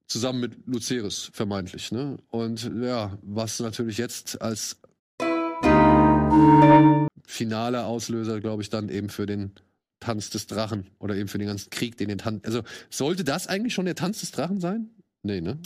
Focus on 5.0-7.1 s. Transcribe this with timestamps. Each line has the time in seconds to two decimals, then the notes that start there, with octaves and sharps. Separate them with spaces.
5.20 E4 B4
5.63 D2 B3 D#4 F4 G4
6.31 D3 D#4 A#5
6.62 D5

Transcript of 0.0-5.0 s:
Zusammen mit Lucerys, vermeintlich, ne? Und ja, was natürlich jetzt als